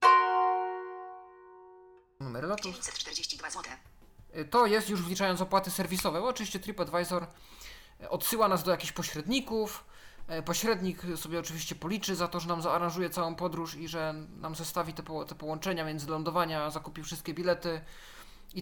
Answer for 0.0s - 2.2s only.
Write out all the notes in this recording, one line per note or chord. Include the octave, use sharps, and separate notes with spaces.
F#4 A#4 C6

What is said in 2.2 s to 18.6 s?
numery lotów. 942 zł. Y, To jest już wliczając opłaty serwisowe. bo Oczywiście TripAdvisor y, odsyła nas do jakichś pośredników. Y, Pośrednik sobie oczywiście policzy za to, że nam zaaranżuje całą podróż i że nam zestawi te, po, te połączenia między lądowania, zakupi wszystkie bilety i